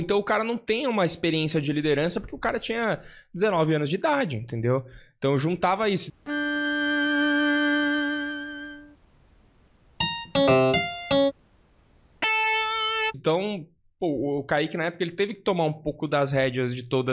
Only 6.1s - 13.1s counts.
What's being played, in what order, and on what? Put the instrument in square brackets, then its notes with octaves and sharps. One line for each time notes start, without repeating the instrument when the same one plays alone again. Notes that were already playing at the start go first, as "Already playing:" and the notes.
[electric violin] D4 G6
[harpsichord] A#5
C#4
C3
F5
C#4
[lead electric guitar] A4